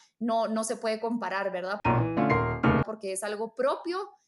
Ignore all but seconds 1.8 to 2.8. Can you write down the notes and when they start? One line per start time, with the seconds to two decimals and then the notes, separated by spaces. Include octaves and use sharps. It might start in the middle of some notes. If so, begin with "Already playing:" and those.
1.85 B1 A#2 A#5 D#7
1.98 E3
2.17 D3 A3 C#4 F4
2.30 D#1 A#4 C6 C7
2.63 F1 D#2 C#3 A3 F6